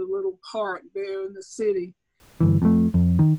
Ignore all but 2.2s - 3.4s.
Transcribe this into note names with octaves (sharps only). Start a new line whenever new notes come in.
G1 E3
F2 A3
F2
D#3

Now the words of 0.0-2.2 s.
little park there in the city.